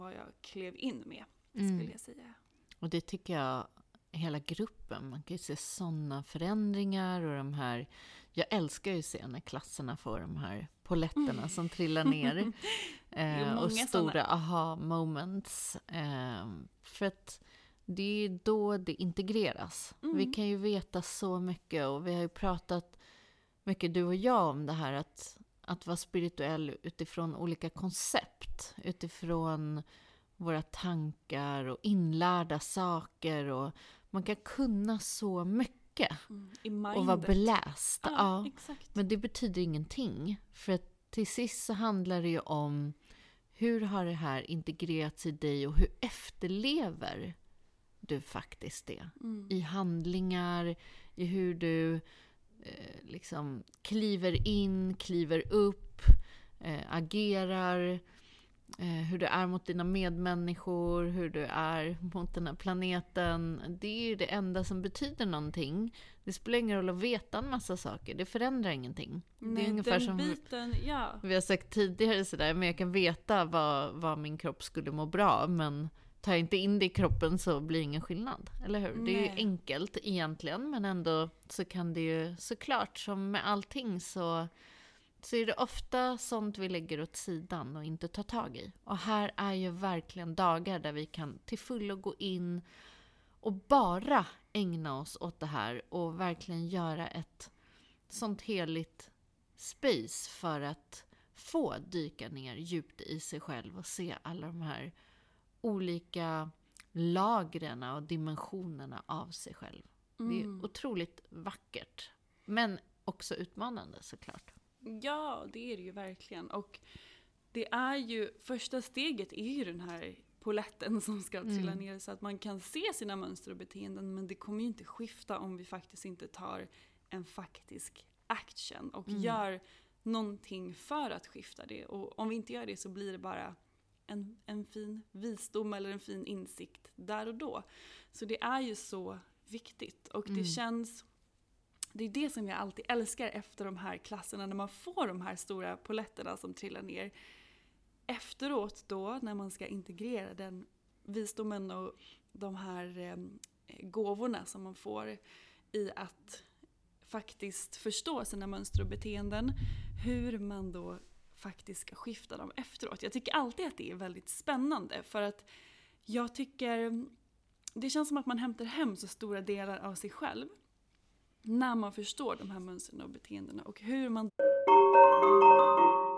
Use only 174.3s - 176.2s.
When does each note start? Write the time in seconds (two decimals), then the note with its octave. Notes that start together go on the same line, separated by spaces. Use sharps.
174.39 C#5
174.67 G4 A#5 C#6
174.93 C#5 A#5
175.04 C6
175.12 C#6
175.22 G4 C6 D#6
175.41 A#5 C#6
175.51 C#5
175.59 C6 D#6
175.77 F4 A#5 C#6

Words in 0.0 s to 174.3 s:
vad jag klev in med, mm. skulle jag säga. Och det tycker jag hela gruppen. Man kan ju se sådana förändringar och de här... Jag älskar ju att se när klasserna får de här poletterna som trillar ner. eh, och stora aha-moments. Eh, för att det är då det integreras. Mm. Vi kan ju veta så mycket och vi har ju pratat mycket, du och jag, om det här att, att vara spirituell utifrån olika koncept. Utifrån våra tankar och inlärda saker. Och man kan kunna så mycket. Mm, och vara beläst. Ja, ja. Men det betyder ingenting. För att till sist så handlar det ju om hur har det här integrerats i dig och hur efterlever du faktiskt det? Mm. I handlingar, i hur du eh, liksom kliver in, kliver upp, eh, agerar hur du är mot dina medmänniskor, hur du är mot den här planeten. Det är ju det enda som betyder någonting. Det spelar ingen roll att veta en massa saker, det förändrar ingenting. Nej, det är ungefär som biten, ja. vi har sagt tidigare, sådär, men jag kan veta vad, vad min kropp skulle må bra, men tar jag inte in det i kroppen så blir det ingen skillnad. Eller hur? Nej. Det är ju enkelt egentligen, men ändå så kan det ju såklart, som med allting så så är det ofta sånt vi lägger åt sidan och inte tar tag i. Och här är ju verkligen dagar där vi kan till fullo gå in och bara ägna oss åt det här och verkligen göra ett sånt heligt space för att få dyka ner djupt i sig själv och se alla de här olika lagren och dimensionerna av sig själv. Mm. Det är mm. otroligt vackert, men också utmanande såklart. Ja, det är det ju verkligen. Och det är ju, första steget är ju den här poletten som ska trilla mm. ner så att man kan se sina mönster och beteenden men det kommer ju inte skifta om vi faktiskt inte tar en faktisk action och mm. gör någonting för att skifta det. Och om vi inte gör det så blir det bara en, en fin visdom eller en fin insikt där och då. Så det är ju så viktigt och det mm. känns det är det som jag alltid älskar efter de här klasserna, när man får de här stora poletterna som trillar ner. Efteråt då, när man ska integrera den visdomen och de här eh, gåvorna som man får i att faktiskt förstå sina mönster och beteenden, hur man då faktiskt ska skifta dem efteråt. Jag tycker alltid att det är väldigt spännande för att jag tycker det känns som att man hämtar hem så stora delar av sig själv när man förstår de här mönstren och beteendena och hur man